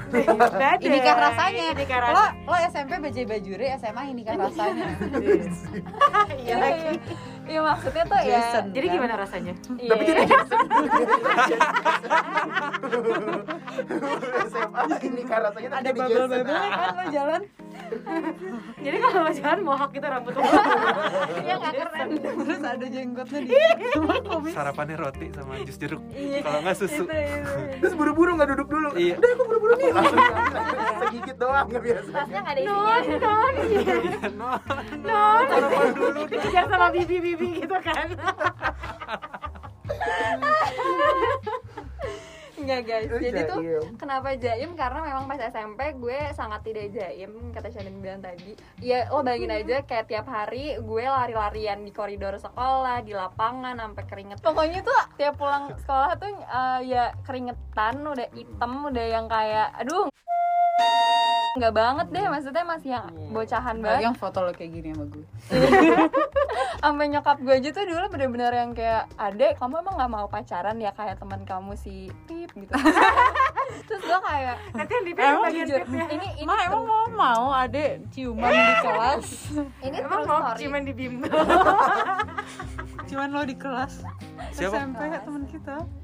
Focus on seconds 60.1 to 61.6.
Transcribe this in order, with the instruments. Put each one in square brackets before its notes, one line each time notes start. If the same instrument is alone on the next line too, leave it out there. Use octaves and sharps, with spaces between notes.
[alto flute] F5
[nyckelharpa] A#5